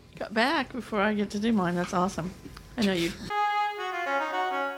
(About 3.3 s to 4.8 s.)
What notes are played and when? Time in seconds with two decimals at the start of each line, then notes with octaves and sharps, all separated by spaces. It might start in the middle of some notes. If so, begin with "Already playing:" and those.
Already playing: G#4
3.79 F#4
3.92 F4
4.06 C#4
4.20 D#4
4.32 F#4
4.51 C#4